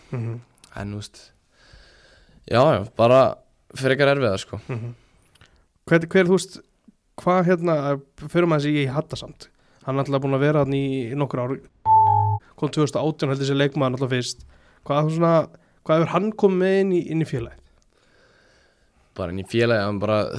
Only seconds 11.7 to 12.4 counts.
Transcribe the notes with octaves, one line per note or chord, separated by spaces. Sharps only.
G#2 A5
G#5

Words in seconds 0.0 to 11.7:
Mhm. en þú veist já, bara frekar erfiða sko. Hver, hver, þú veist, hvað hérna, fyrir maður þessi í Hattasamt, hann er alltaf búinn að vera hann í nokkur ár,